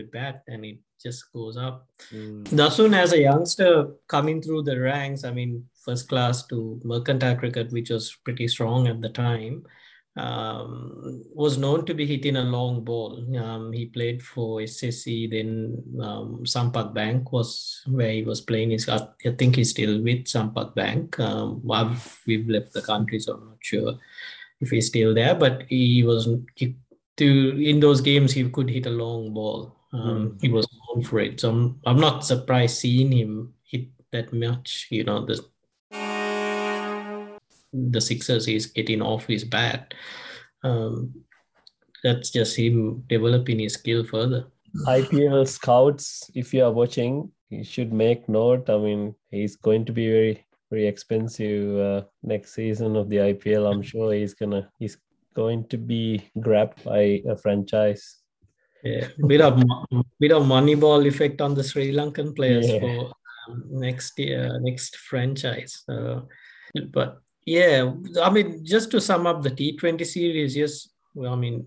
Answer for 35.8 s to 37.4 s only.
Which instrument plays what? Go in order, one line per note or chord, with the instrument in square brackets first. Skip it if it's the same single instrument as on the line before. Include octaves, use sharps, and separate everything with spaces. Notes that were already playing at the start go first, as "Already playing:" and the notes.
[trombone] G#3 [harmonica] D4 D#4 F#4